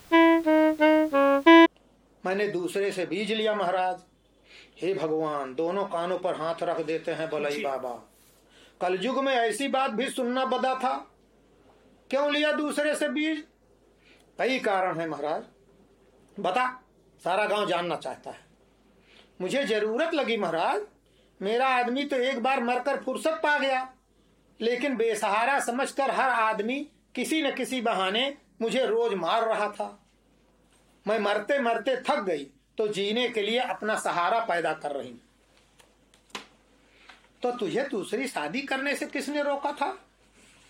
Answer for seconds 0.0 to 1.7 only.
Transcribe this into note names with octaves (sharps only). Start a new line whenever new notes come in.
E4
D#4
D#4
C#4
E4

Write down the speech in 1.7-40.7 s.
मैंने दूसरे से बीज लिया महाराज। हे भगवान दोनों कानों पर हाथ रख देते हैं बलई बाबा। कलयुग में ऐसी बात भी सुनना बदा था। क्यों लिया दूसरे से बीज? कई कारण है महाराज। बता सारा गाँव जानना चाहता है। मुझे ज़रूरत लगी महाराज मेरा आदमी तो एक बार मरकर फुर्सत पा गया। लेकिन बेसहारा समझकर हर आदमी किसी न किसी बहाने मुझे रोज मार रहा था। मैं मरते मरते थक गई। तो जीने के लिए अपना सहारा पैदा कर रही। तो तुझे दूसरी शादी करने से किसने रोका था?